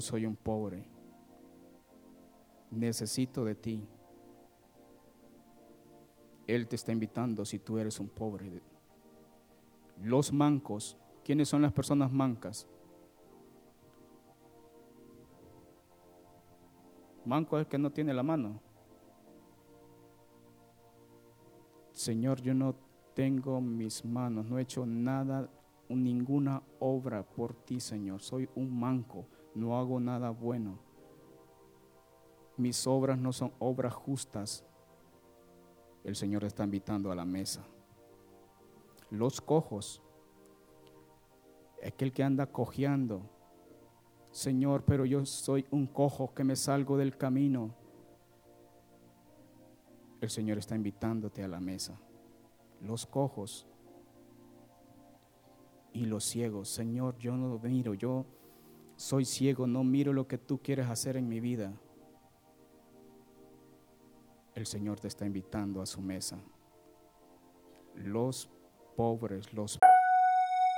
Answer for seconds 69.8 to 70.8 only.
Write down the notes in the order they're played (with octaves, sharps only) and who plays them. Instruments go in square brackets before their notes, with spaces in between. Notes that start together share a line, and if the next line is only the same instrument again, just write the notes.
[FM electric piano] F#5